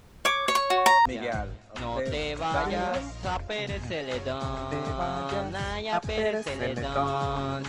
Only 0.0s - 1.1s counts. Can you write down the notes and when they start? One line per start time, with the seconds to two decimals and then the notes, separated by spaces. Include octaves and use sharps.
0.25 C#5 D6
0.48 C#5
0.55 C#6
0.70 F#4
0.86 A#5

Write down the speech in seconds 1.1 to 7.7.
Miguel. No te vayas a Pérez Celedón. te vayas Ay, a a Pérez Celedón.